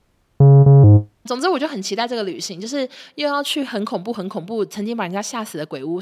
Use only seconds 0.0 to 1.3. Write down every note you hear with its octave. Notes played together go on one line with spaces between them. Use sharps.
C#3
C#3
G#2